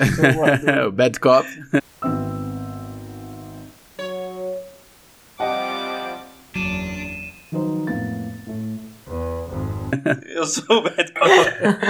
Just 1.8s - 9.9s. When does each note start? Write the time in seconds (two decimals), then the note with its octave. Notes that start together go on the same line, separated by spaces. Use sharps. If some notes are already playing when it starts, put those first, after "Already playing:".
2.02 G#1 B3 C4 E5 E6
3.99 F#3 C#5
5.40 F3 G3 C4 G4 D#5 F#5 D6
6.55 F#1 E2 F#3 D4 D#7 E7
7.52 D#3 F3 F#3 D#4 B4 C5
7.87 F2 A2 A#3 B3 A6
8.47 A2 A3
9.07 E2
9.48 G#1 F2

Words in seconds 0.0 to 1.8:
o, o bad cop.